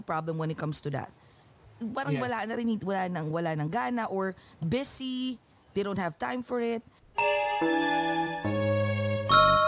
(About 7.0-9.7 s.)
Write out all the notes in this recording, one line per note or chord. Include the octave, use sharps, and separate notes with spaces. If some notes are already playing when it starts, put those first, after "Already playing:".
G#4 D5 A#5 E7
E3 D4 G#5 A6
G#2 C#5
G1 D#5 C#6 E6 F6